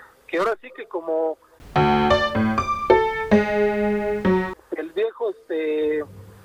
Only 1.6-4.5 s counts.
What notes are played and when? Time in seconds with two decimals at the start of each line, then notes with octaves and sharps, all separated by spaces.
1.76 D2
2.10 D5
2.35 A2
2.58 D6
2.90 A4
3.31 G#3
4.25 F#3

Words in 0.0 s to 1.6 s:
que ahora sí que como